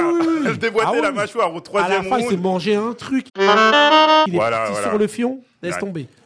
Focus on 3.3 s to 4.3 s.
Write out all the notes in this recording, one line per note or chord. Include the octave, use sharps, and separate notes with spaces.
G3
G#3
A3
D4
D#4
D#4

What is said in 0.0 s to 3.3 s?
oui, oui, déboîter Ah la mâchoire au À la troisième fin, il s'est round. mangé un truc.